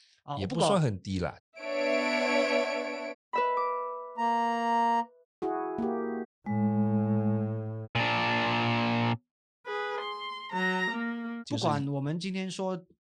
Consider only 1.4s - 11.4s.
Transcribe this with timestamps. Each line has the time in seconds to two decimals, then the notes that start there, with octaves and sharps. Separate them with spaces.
1.60 B3 D4 C#5 E5 D7
3.33 B4 E5 B5
3.57 D6
4.18 A#3 A#5
5.42 E4 F#4 G#4
5.78 A#3 G4
6.46 A2 G#3
7.95 A#2 D4
9.66 G#4 B4
10.01 C6
10.52 F#3 A#5
10.91 A#3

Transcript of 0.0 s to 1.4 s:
啊，也不算很低啦。